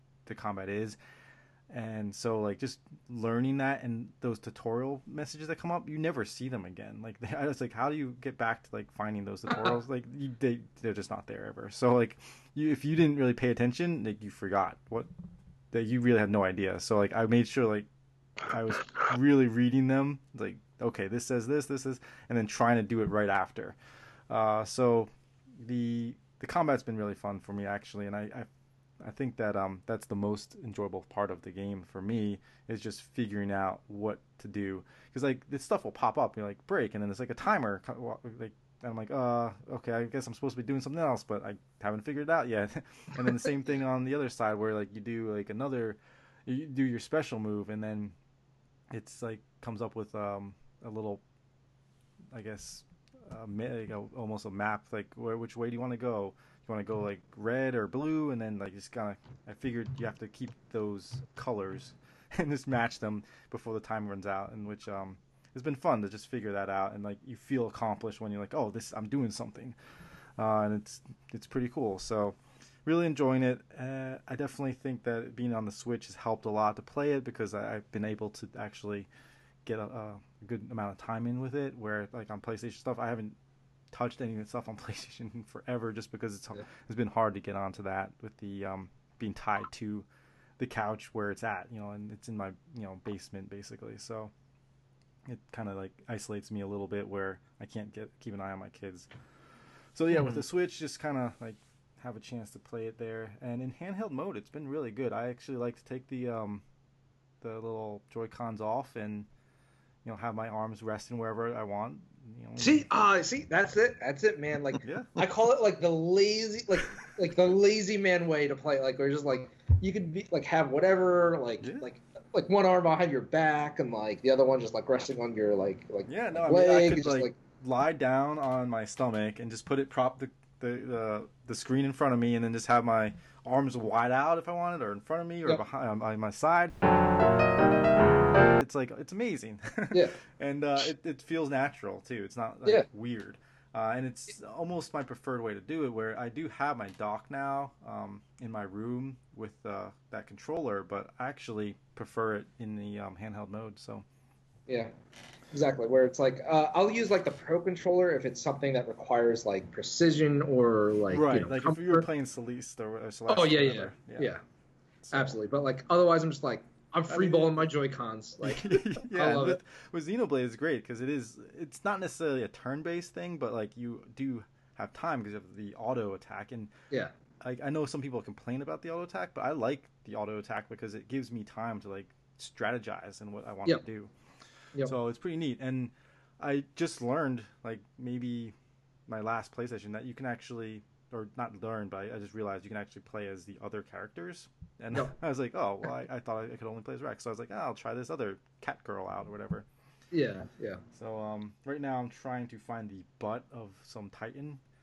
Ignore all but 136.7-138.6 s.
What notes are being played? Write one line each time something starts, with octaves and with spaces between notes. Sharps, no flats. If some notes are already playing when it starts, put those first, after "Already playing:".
F2 D3 F#3
A#2 F#3 A#3 E5
D#5
C3 D#3 G3 A#3 D#5
D#5
E5
E2 C#3 F3 G#3
C3 F3 A#3 D5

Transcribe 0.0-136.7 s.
the combat is and so like just learning that and those tutorial messages that come up you never see them again. Like i was like how do you get back to like finding those tutorials? Like you, they they're just not there ever. So like you if you didn't really pay attention like you forgot what that you really have no idea. So like i made sure like i was really reading them like okay this says this this is and then trying to do it right after. Uh so the the combat's been really fun for me actually and i, I I think that um that's the most enjoyable part of the game for me is just figuring out what to do. Because like this stuff will pop up you're like break and then there's like a timer like and I'm like uh okay I guess I'm supposed to be doing something else but I haven't figured it out yet. And then the same thing on the other side where like you do like another you do your special move and then it's like comes up with um a little I guess uh, like a, almost a map like where, which way do you want to go you want to go like red or blue and then like just kind of i figured you have to keep those colors and just match them before the time runs out and which um it's been fun to just figure that out and like you feel accomplished when you're like oh this i'm doing something. Uh, and it's it's pretty cool. So really enjoying it. Uh, i definitely think that being on the switch has helped a lot to play it because I, i've been able to actually get a, a good amount of time in with it where like on playstation stuff i haven't touched any of the stuff on PlayStation forever just because it's Yeah. it's been hard to get onto that with the um, being tied to the couch where it's at, you know, and it's in my you know basement basically. So it kind of like isolates me a little bit where I can't get keep an eye on my kids. So yeah, with the Switch, just kind of like have a chance to play it there, and in handheld mode, it's been really good. I actually like to take the um, the little Joy Cons off and you know have my arms resting wherever I want. You see, ah, see, that's it, that's it, man. Like Yeah. I call it like the lazy, like like the lazy man way to play. Like where it's just like you could be like have whatever, like Yeah. like like one arm behind your back and like the other one just like resting on your like like Yeah, no, I leg. mean, I could just, like, lie down on my stomach and just put it prop the the the, the screen in front of me, and then just have my arms wide out if I wanted, or in front of me, or Yep. behind on my- my side.